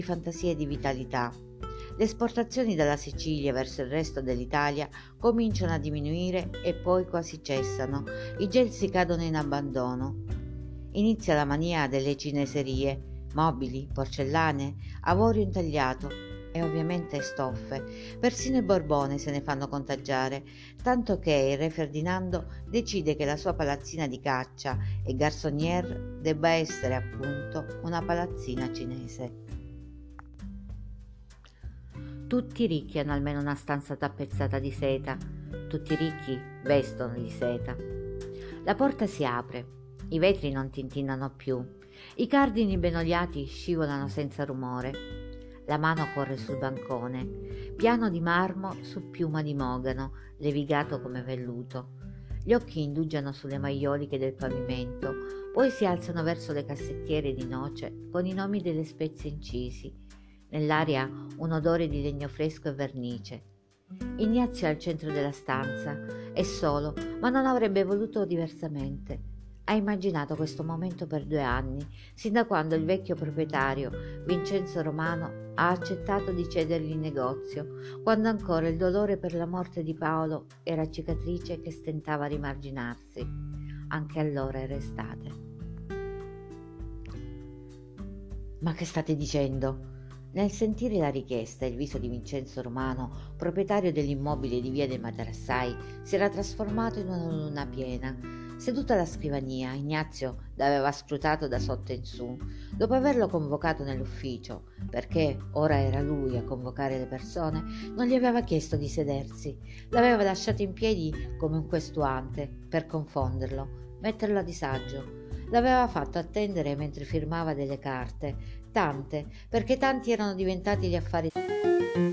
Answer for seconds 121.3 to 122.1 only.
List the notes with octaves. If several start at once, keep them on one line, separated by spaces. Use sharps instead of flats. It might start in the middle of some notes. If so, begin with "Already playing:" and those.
F#4
G#4
F4
A#4
F3